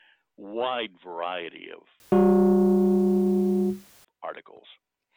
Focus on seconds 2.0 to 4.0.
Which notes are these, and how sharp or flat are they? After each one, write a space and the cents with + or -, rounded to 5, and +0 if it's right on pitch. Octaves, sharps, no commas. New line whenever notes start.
G3 +5 F#4 -35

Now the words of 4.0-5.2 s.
articles.